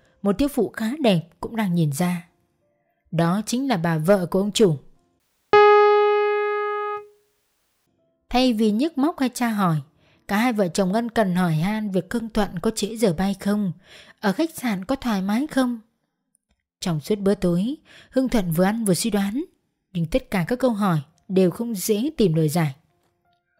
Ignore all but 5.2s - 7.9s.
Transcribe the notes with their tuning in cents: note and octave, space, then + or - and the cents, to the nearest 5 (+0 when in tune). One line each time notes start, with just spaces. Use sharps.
G#4 +0